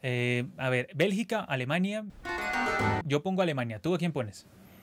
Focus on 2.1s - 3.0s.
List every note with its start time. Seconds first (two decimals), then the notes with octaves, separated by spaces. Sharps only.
2.25 F4 F#4 A5
2.38 G#3 D4 F#5 D#7
2.53 A#3 B3 A4 C#5 G5 A#5
2.66 G4 A4 B4 D#5 E5 F#5
2.79 E2 G#2 G3 C4 D#4 F#4 G#4 A5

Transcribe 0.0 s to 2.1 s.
Eh, a ver, Bélgica, Alemania.